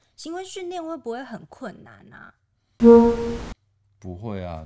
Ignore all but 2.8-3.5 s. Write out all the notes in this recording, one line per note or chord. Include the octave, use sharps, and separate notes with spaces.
A#3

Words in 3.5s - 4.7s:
不会啊。